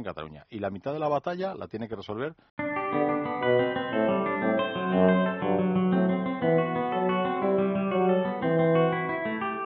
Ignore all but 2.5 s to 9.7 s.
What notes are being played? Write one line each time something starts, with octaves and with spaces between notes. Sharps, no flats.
D4
G4
D3 B3
D4
B3
B2 B4
C4
C4
A2 A4
G3
D4
A2 C4
C5
F#3
F#2 C4
C5
A4
G2 F#3
F#3
F#3
A2 C4
C4
C4
E3 B3
F#4
B3
F#3 A4
F#4
C4
G3 E4
G3
G3
F#3 F#4
A4
B3
E3 C4
C4
F#4
E4
E4
A3
G4